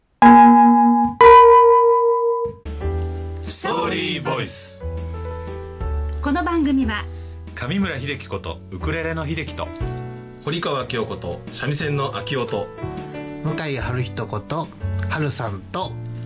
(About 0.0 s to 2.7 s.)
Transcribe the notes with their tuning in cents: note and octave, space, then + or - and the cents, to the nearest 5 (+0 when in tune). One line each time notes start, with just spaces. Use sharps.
A#3 +30 G#5 +0 B5 +35
A#4 +0 B5 +15